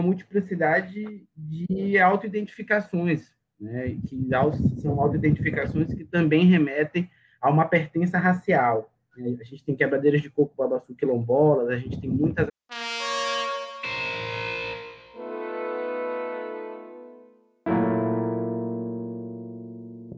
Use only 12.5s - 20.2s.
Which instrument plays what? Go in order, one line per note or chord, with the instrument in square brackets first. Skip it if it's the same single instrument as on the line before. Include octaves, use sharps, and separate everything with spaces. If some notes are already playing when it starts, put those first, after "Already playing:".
[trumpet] A#3
[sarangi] C#5
[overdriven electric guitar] A#4 C5
[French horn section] A3 B3 D#4 F4 A4 B4
[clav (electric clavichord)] A#2 F#3 A3 A#3 E4